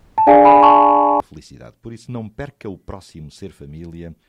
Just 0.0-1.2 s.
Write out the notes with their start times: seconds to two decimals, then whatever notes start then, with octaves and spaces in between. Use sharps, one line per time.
0.18 A5
0.27 D4 G#4 D5 F5 G#5
0.44 G#5 B5
0.63 A5 C#6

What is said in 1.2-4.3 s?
felicidade. Por isso, não perca o próximo Ser Família.